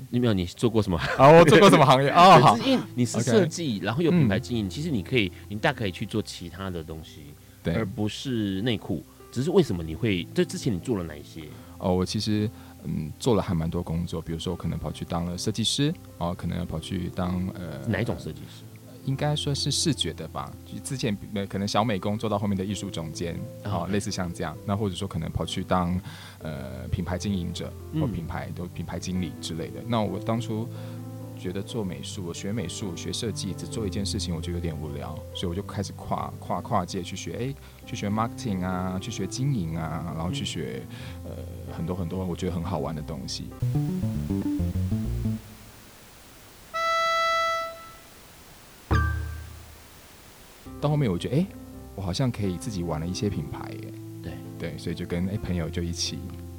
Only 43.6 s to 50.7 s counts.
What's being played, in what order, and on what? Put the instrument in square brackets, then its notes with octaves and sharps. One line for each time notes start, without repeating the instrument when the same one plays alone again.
[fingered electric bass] B2
D3
F#3
A2
D2
G2
D4
F2
F#2
A2
A#1
A2
[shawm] E5
[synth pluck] D#2 A2 D6 G6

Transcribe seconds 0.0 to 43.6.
你没有你做过什么？啊，我做过什么行业 啊？好，因为你是设计然后有品牌经营，嗯，其实你可以，你大可以去做其他的东西。对，而不是内裤，只是为什么你会？这之前你做了哪一些？哦，我其实嗯做了还蛮多工作，比如说我可能跑去当了设计师，哦，可能要跑去当呃哪一种设计师？应该说是视觉的吧，就之前可能小美工做到后面的艺术总监，哦，类似像这样，那或者说可能跑去当呃品牌经营者或品牌都、嗯、品牌经理之类的。那我当初。觉得做美术，我学美术、学设计，只做一件事情，我就有点无聊，所以我就开始跨跨跨界去学，哎，去学 marketing 啊，去学经营啊，然后去学 呃很多很多我觉得很好玩的东西。